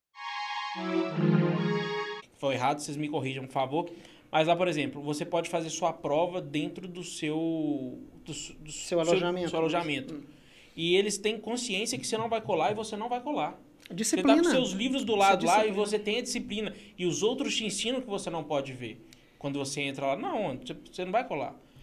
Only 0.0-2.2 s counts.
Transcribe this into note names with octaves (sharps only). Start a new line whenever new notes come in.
G#5 A#5 C6 C#6
F#3 E4 D6 E6
D#3 F3 G#3 F4
G#4 G#5 A#5 C#6